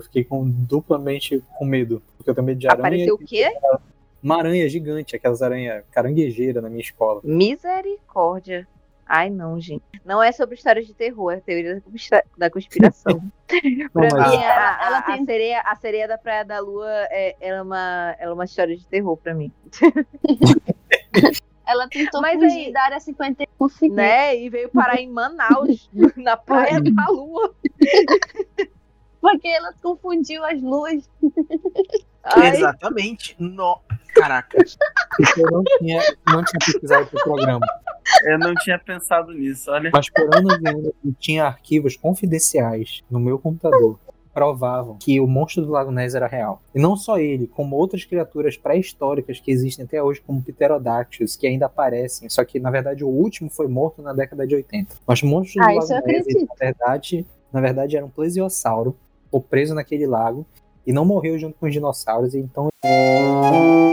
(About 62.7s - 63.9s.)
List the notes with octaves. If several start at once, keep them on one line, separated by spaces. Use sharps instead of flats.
C3 F5
C#3
G#5
E3 G5